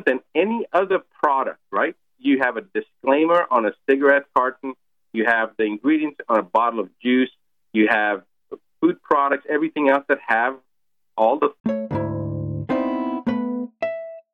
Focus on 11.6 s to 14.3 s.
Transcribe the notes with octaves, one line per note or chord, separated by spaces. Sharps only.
A3 C#5
D2 G#2 E4
B3 C4 D#4 E4 D5
A3 B3 B4
E5